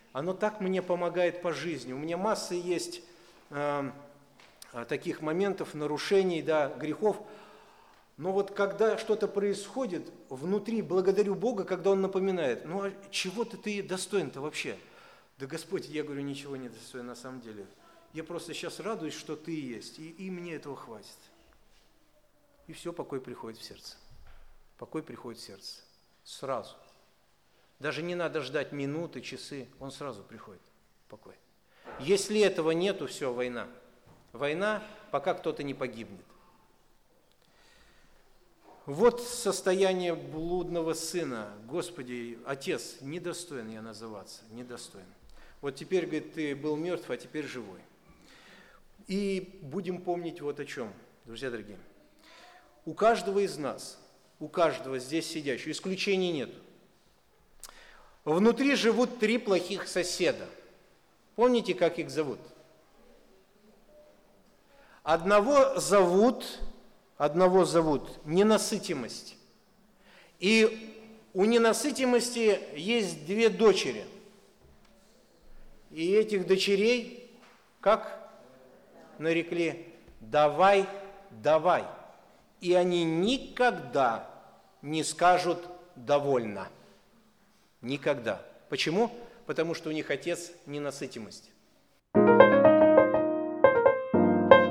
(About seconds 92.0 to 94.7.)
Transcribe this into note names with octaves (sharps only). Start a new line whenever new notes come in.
A#2 G#3 D#4
A#4
C5
C#4 C#5
D#4 D#5
D#4 D#5
C5
D#4 D#5
C5
A#4
C5
G2 F3 A#3 D#4
C5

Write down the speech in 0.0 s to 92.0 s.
оно так мне помогает по жизни. У меня масса есть э, таких моментов, нарушений, да, грехов, но вот когда что-то происходит внутри, благодарю Бога, когда Он напоминает, ну а чего-то ты достоин-то вообще? Да Господь, я говорю, ничего не достоин на самом деле. Я просто сейчас радуюсь, что ты есть, и, и мне этого хватит. И все, покой приходит в сердце. Покой приходит в сердце. Сразу. Даже не надо ждать минуты, часы, он сразу приходит. Покой. Если этого нету, все, война. Война, пока кто-то не погибнет. Вот состояние блудного сына. Господи, отец, недостоин я называться, недостоин. Вот теперь, говорит, ты был мертв, а теперь живой. И будем помнить вот о чем, друзья дорогие. У каждого из нас, у каждого здесь сидящего, исключений нет. Внутри живут три плохих соседа. Помните, как их зовут? Одного зовут одного зовут ненасытимость. И у ненасытимости есть две дочери. И этих дочерей, как нарекли, давай, давай. И они никогда не скажут довольно. Никогда. Почему? Потому что у них отец ненасытимость.